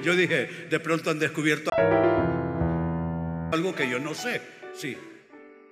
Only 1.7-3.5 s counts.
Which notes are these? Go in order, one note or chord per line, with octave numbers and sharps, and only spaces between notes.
E5
G#2 E3 A#4 C#5
E4 G4
F4
F2 C3 E3
E2 E3